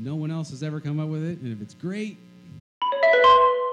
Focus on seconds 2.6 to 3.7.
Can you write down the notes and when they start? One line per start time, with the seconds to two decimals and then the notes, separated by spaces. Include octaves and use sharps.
2.82 B5
2.92 C#5
3.03 E5
3.13 B4
3.24 C6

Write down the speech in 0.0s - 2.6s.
no one else has ever come up with it. And if it's great,